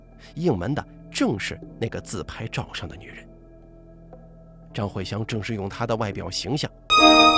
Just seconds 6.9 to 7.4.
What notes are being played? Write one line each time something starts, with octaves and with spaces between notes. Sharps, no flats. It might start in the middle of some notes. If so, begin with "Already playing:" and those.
Already playing: D#6
A#3 D#4 G4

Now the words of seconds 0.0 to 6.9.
应门的正是那个自拍照上的女人。张慧香正是用她的外表形象，